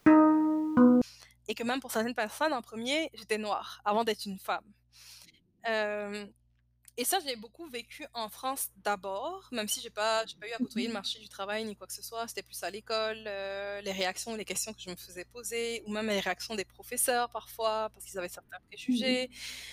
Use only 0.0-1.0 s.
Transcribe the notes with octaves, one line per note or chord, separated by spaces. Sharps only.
D#4
B3